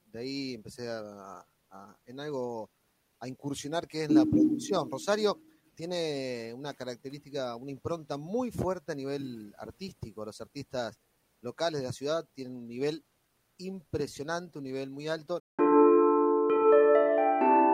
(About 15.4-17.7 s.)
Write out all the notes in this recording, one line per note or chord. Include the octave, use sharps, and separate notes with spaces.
D4 F4 A4
A4
D5
E5
G5
C4 E4 G4 A5